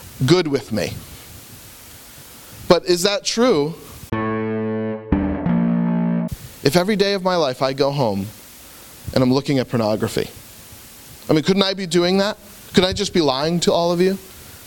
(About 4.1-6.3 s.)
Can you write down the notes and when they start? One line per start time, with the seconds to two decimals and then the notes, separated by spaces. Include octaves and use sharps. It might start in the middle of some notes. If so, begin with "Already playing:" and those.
4.13 A2
5.12 D#2 G3 D4
5.46 F3 A#3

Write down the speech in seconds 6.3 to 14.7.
if every day of my life I go home and I'm looking at pornography? I mean, couldn't I be doing that? Could I just be lying to all of you?